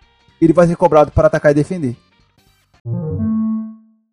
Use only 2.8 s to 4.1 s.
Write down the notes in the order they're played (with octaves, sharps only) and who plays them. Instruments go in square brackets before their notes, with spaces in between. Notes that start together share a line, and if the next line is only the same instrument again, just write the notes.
[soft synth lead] A#2
F3
D#3
F#2
A3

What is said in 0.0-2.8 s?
ele vai ser cobrado para atacar e defender.